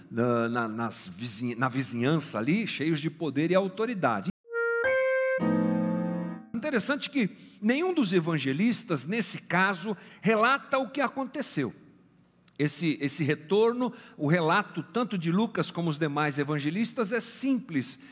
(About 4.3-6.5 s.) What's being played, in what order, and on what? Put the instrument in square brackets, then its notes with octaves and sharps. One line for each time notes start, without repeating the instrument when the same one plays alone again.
[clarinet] A#4
[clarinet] C5 [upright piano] G6 C#7
[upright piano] A2 B3 D#4 [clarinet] F3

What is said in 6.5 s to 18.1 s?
Interessante que nenhum dos evangelistas, nesse caso, relata o que aconteceu. Esse, esse retorno, o relato tanto de Lucas como os demais evangelistas é simples.